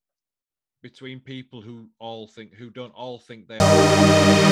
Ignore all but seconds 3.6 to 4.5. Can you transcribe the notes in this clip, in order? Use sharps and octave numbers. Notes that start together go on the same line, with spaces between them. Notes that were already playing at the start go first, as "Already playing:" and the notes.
Already playing: G2 D#3 G3 D#5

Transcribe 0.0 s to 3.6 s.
between people who all think who don't all think they